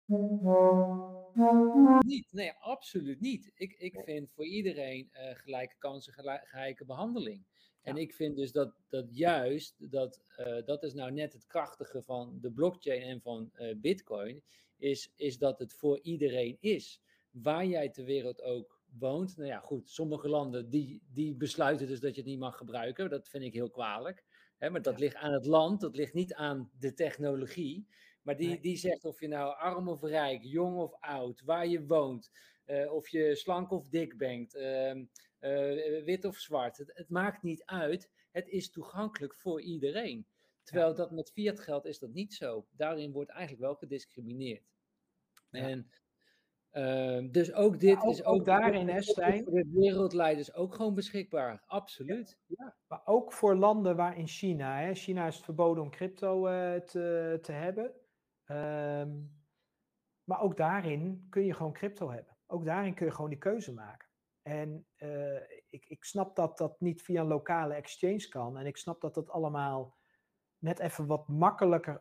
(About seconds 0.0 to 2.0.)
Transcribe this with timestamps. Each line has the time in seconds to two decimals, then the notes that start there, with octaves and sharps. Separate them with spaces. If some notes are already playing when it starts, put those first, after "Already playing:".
0.09 G#3
0.41 F#3
1.36 A#3
1.74 C#4
1.85 C4